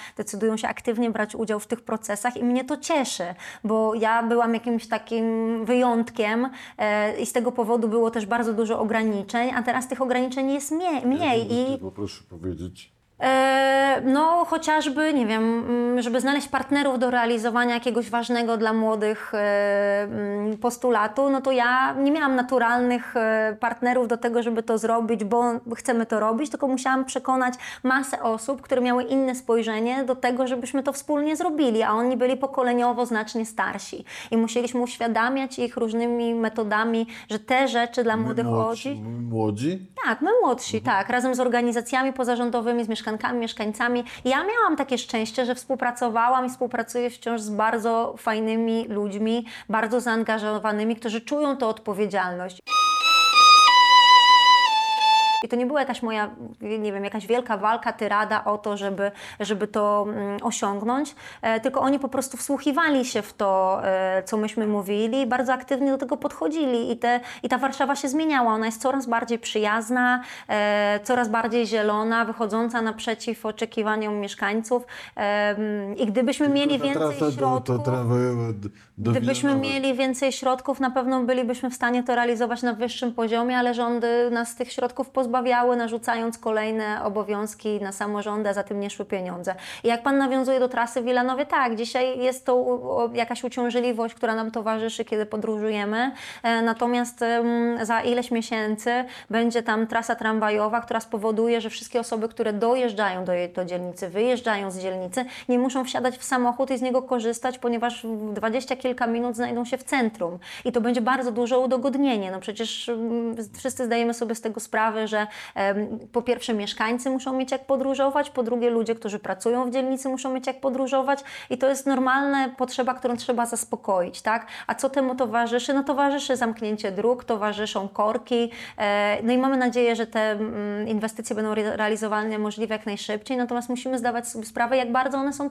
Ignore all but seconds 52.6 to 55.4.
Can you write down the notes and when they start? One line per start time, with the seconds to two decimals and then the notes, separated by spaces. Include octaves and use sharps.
52.69 D#6
53.02 E6
53.34 D#6
53.68 B5
54.67 A5
55.00 A5